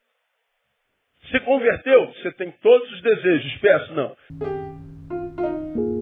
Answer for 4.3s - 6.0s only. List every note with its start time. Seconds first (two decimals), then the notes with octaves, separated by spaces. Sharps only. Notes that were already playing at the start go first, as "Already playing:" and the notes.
Already playing: D#3 C#4
4.41 G#4
4.44 G4
5.10 F4
5.38 F4
5.43 D#4
5.75 A#3 F4 G#4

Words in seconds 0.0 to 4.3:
Se converteu, você tem todos os desejos, peço, não.